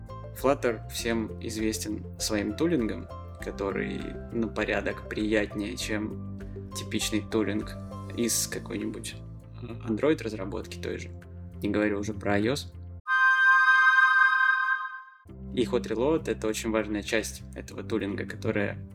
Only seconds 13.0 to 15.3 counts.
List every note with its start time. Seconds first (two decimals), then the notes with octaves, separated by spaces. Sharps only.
13.07 C6 D#6 G6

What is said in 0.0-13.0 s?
Flutter всем известен своим тулингом, который на порядок приятнее, чем типичный тулинг из какой-нибудь Android разработки той же. Не говорю уже про iOS.